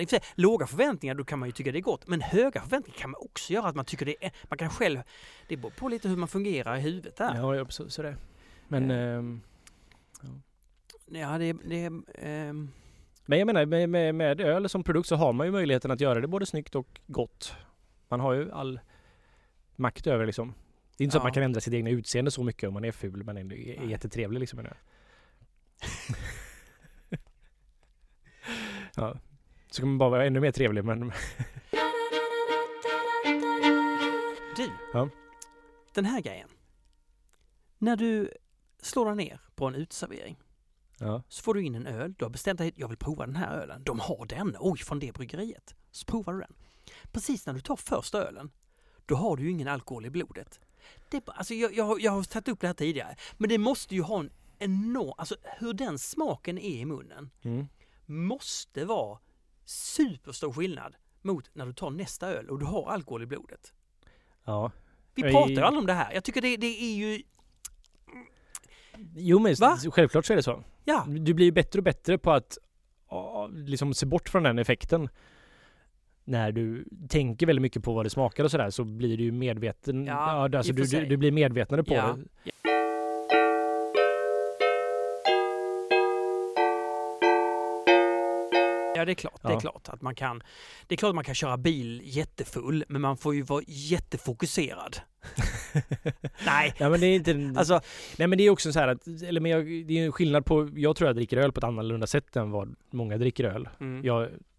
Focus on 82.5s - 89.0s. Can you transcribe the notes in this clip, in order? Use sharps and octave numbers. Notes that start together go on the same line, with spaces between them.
E4 A4 D5 F#5
E4 A4 D5 F#5
G#4 B4 D5 F5
G#4 B4 D5 F5
F#4 A#4 D#5 G5
F#4 A#4 D#5 G5
F4 A4 D5 F#5 A5
F4 A4 D5 F#5 A5
F4 A#4 C#5 F5 G#5
F4 A#4 C#5 F5 G#5